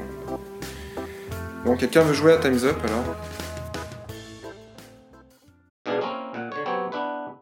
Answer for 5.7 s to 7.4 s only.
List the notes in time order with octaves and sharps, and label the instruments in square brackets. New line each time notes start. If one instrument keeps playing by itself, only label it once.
[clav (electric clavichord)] G#2 B2 D4 G#4 F5
A#3 C4 C#4 E4 A#4
A#2 F#5
D3 C#5
F#3 B3 C4 G4 C#5
B3 D4 E4 B4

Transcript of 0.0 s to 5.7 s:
bon. Bon, quelqu'un veut jouer à Time's Up Alors,